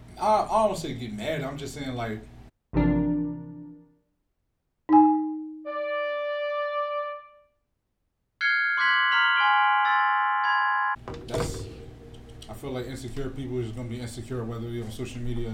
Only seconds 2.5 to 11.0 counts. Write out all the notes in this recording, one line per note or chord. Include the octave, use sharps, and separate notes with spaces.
A1 C3 E3 F3 D4 A#4
D#4 G#5
D5
F6 F#6 G#6 C7 C#7 G7
C6 D6 F#6 G#6 B6 F#7
A#5 C#6 F6 B6 F7 F#7
G#5 C6 F6 D7 G7
C6 E6 A6
B5 C6 G#6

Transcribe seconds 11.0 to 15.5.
that's. I feel like insecure people is gonna be insecure whether you're on social media or